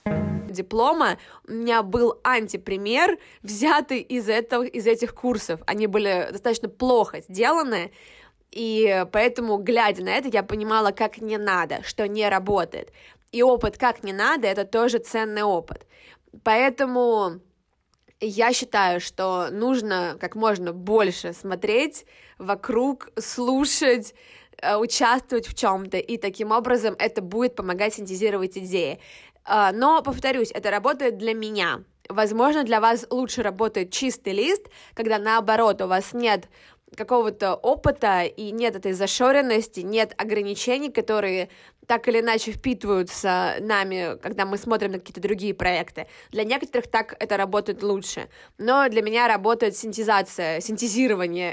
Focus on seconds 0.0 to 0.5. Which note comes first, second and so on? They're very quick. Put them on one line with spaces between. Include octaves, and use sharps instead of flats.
G#3 D#3 F#2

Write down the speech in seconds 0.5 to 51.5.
диплома у меня был антипример, взятый из, этого, из этих курсов. Они были достаточно плохо сделаны, и поэтому, глядя на это, я понимала, как не надо, что не работает. И опыт как не надо, это тоже ценный опыт. Поэтому я считаю, что нужно как можно больше смотреть вокруг, слушать, участвовать в чем-то, и таким образом это будет помогать синтезировать идеи. Э, но, повторюсь, это работает для меня. Возможно, для вас лучше работает чистый лист, когда наоборот у вас нет какого-то опыта и нет этой зашоренности, нет ограничений, которые так или иначе впитываются нами, когда мы смотрим на какие-то другие проекты. Для некоторых так это работает лучше. Но для меня работает синтезация, синтезирование